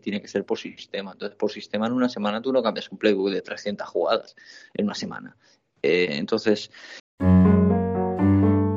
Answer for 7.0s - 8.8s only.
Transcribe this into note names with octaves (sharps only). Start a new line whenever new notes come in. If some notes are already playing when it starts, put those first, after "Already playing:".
F#2 C#4
G#3
A#3
F#3
G2 D4
A3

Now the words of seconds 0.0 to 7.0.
tiene que ser por sistema. Entonces, por sistema en una semana tú no cambias un playbook de 300 jugadas en una semana. Eh, entonces,